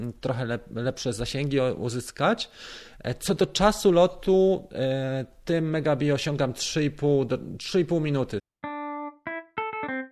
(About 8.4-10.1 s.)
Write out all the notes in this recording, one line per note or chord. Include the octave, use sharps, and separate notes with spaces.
D4
E4
A4
A4
D4
C4